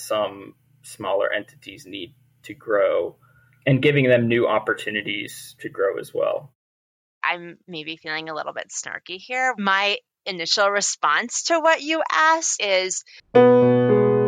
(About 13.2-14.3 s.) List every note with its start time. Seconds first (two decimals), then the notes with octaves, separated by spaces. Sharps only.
13.34 B2 B3
13.62 B2
13.89 G#3